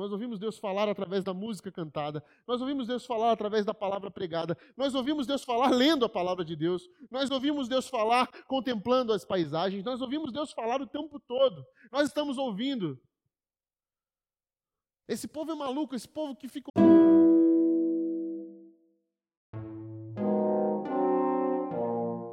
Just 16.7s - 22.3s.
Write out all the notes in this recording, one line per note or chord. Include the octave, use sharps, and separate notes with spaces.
G3 B3 E4
A2
B2 D#3 F3 G#3
F#3 C4 D4
A#2 F3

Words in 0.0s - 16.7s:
nós ouvimos Deus falar através da música cantada, nós ouvimos Deus falar através da palavra pregada, nós ouvimos Deus falar lendo a palavra de Deus, nós ouvimos Deus falar contemplando as paisagens, nós ouvimos Deus falar o tempo todo, nós estamos ouvindo. Esse povo é maluco, esse povo que fica